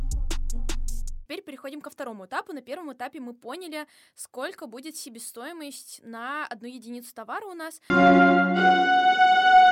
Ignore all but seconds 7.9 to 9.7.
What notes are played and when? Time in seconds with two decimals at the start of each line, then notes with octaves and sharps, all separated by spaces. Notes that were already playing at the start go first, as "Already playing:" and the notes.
Already playing: F#3 C#4 F4 F5
8.57 F#5